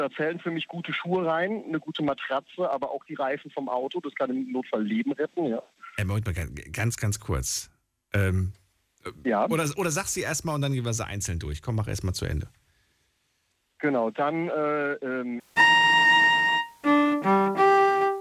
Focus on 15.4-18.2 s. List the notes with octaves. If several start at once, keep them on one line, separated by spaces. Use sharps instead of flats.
A#5
D4
G3
G4